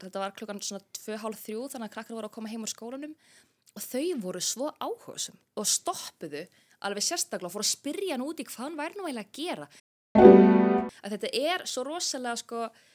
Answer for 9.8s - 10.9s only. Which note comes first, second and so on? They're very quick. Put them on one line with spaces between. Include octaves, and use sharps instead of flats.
A3 F#4 B3 G3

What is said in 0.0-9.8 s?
Þetta var klukkan svona 2.30 þannig að krakkar voru að koma heim úr skólanum. Og þau voru svo áhugasum og stoppuðu alveg sérstaklega og fóru að spyrja hann úti hvað hann væri nú eiginlega að gera.